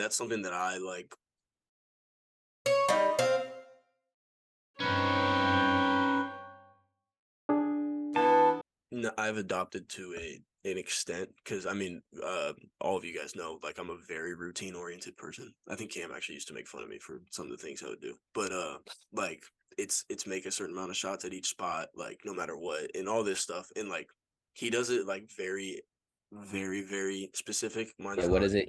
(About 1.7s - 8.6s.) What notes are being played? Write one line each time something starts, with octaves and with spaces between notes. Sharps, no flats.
C#5
G3 D#4
C4 F5
G2 C4 C#4 D#4 B4 C#5 G5
D4 G#4
E3 B3 A5